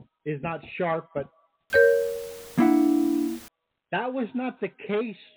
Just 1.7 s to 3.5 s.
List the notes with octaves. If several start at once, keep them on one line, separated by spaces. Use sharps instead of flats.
A#4 C#5 G6
A#3 D4 E4 F#5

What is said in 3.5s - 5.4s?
that was not the case